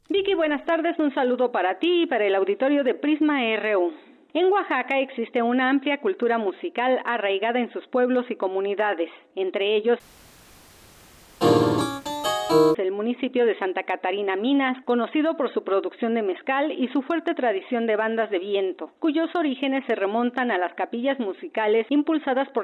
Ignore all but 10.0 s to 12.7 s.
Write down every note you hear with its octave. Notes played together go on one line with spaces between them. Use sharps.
E2 G2 A#2 D3 D#3 F3
C#4 D6
D4
F#4 G#4 D#5
D#3 E4